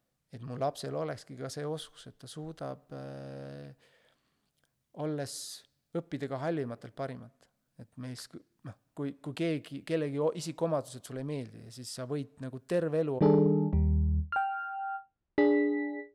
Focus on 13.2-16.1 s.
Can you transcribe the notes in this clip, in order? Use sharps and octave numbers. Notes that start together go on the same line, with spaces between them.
D#3 G3 D4 G#4 A4
D#2 G3
G5 F6
D4 G#4 B6